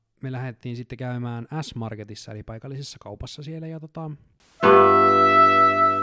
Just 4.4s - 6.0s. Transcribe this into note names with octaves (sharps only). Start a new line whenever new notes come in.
G2 B3 F4 E5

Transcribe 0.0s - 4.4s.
me lähdettiin sitten käymään S-Marketissa, eli paikallisessa kaupassa siellä, ja tota,